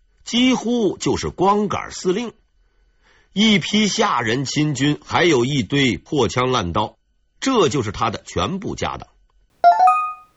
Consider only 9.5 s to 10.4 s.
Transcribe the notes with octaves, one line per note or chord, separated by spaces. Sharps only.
F5
A5
F#5
D#6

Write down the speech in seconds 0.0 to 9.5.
几乎就是光杆司令，一批下人亲军，还有一堆破枪烂刀，这就是他的全部家当。